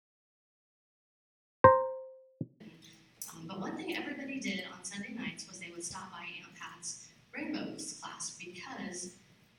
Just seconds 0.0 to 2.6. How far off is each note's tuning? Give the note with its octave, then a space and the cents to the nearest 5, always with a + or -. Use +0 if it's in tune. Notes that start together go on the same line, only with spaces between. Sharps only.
C5 +0 A#5 +0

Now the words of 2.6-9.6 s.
And, um, but one thing everybody did on Sunday nights was they would stop by Aunt Pat's Rainbows class because